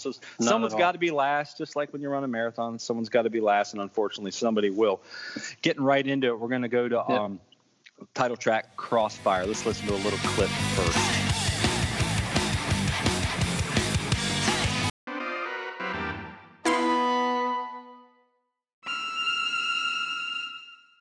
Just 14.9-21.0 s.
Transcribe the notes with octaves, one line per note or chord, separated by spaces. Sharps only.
B3 C4 D4
F4 C5 D5 D#5
F#4 A#4 B4
F#3 C4 E4 G4 B4 F5
E2 G2 A#3 G4 A5
B3 E4 D#5 F5 A5 B5 C6
E6 F6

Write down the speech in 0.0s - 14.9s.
So someone's got to be last, just like when you run a marathon, someone's got to be last, and unfortunately somebody will. Getting right into it, we're gonna go to. Yep. Um, title track Crossfire. Let's listen to a little clip first.